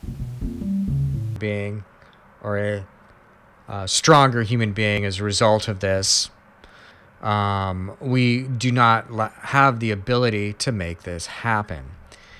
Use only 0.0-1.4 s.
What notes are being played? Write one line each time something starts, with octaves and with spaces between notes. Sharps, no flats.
D2 B2
B2
F2 A#3
G3 A3
D2 C#3
A2